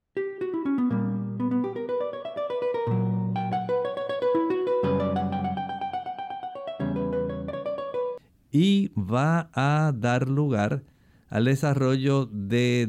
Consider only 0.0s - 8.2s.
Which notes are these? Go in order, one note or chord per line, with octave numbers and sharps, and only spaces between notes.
G4
F#4
E4
C#4
B3
A#2 G3 A#3
B3
B3
G4
A#4
B4
D5
C#5
E5
D5
B4
B4
A#4
A#2 F#3
G5
F#5
B4
C#5
C#5
C#5
B4
E4
F#4
B4
F#2 C#3 G3 B4
D5
F#5
G5
F#5
G5
G5
G5
F#5
F#5
G5
G5
F#5
C#5
E5
E2 C#3 G3 C#5
B4
B4
C#5
D5
C#5
D5
C#5
B4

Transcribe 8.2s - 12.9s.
y va a dar lugar al desarrollo de